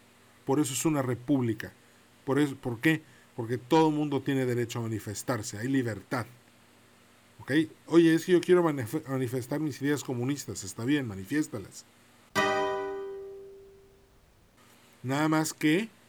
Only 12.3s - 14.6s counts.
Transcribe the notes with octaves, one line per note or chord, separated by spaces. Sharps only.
G4 B4 D#5